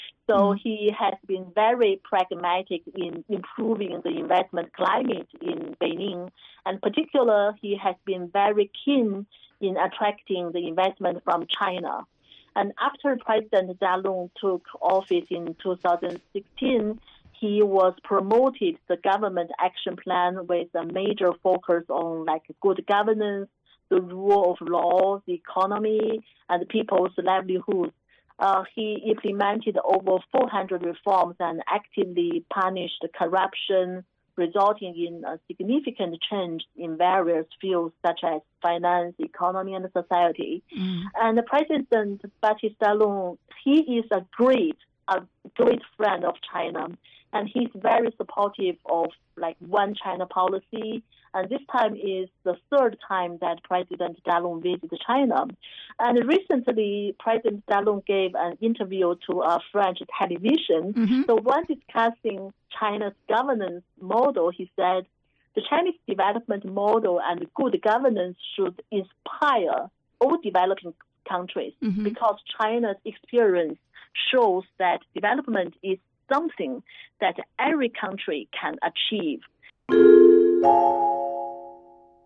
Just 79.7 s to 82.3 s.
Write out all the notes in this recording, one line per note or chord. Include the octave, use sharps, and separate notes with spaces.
C4 F4 G#4 A4
C#5 F5 G#5 A5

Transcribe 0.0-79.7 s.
So mm. he has been very pragmatic in improving the investment climate in Benin. And particular, he has been very keen in attracting the investment from China. And after President Talon took office in 2016, he was promoted the government action plan with a major focus on like good governance, the rule of law, the economy, and people's livelihoods. Uh, he implemented over 400 reforms and actively punished corruption, resulting in a significant change in various fields such as finance, economy, and society. Mm. And President Patrice Talon, he is a great, a great friend of China and he's very supportive of like one China policy. And this time is the third time that President Talon visited China. And recently, President Talon gave an interview to a French television. Mm-hmm. So when discussing China's governance model, he said, the Chinese development model and good governance should inspire all developing countries mm-hmm. because China's experience shows that development is something that every country can achieve.